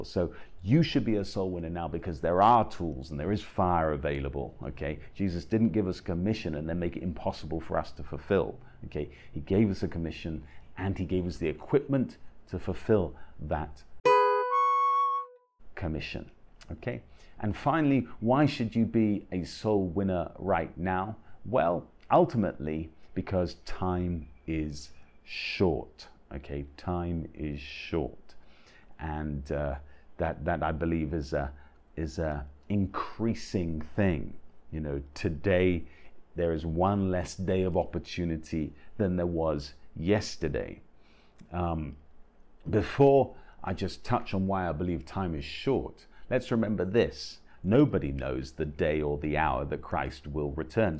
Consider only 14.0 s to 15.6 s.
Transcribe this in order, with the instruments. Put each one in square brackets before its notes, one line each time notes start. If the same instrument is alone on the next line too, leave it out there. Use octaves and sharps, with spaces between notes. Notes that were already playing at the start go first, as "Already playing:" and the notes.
[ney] G#4 [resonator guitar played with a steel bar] B4
[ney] C#6